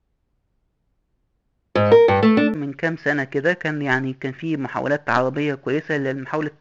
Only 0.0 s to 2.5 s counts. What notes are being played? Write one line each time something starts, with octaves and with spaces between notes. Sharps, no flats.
G#2
A#4
G2
A3
D4